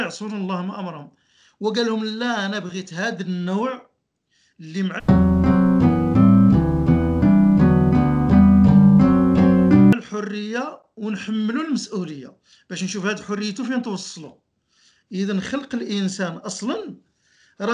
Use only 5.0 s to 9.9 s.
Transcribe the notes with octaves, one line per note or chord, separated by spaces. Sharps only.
E2 C3 F#3
C3 F#3 C4
F#2 E3 B3
A2 G3 C4
D2 C3 E3
E2 C3 E3 B3
C3 E3 G3 D4
E2 D3 F#3 B3
D2 D3 G3 B3
E2 C3 G3 B3
F#2 D3 G3
F#2 F#3 C4
F#2 F#3 A3 C4
B2 G3 D4